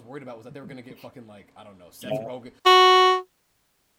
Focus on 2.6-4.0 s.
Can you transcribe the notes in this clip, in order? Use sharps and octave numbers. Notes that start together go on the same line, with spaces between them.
F#4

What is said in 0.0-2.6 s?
worried about was that they were gonna get fucking like I don't know Seth Yeah. Rogen,